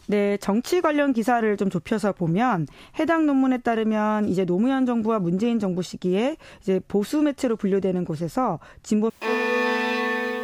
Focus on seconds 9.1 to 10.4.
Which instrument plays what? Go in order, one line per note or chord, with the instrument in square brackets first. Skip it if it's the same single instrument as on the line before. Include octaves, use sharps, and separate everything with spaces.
[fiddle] A3 B3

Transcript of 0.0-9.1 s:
네, 정치 관련 기사를 좀 좁혀서 보면 해당 논문에 따르면 이제 노무현 정부와 문재인 정부 시기에 이제 보수 매체로 분류되는 곳에서 진보